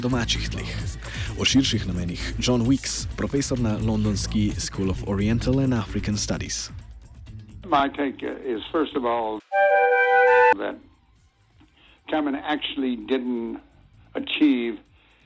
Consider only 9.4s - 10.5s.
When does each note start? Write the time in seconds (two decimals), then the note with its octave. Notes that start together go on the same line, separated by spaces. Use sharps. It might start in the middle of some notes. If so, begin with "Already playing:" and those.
9.52 D5 G5
9.70 B4 G5
9.89 B4 G5
10.26 B4 A5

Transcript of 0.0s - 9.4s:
domačih tleh. O širših namenih John Weeks, profesor na londonski School of Oriental and African Studies. My take is, first of all,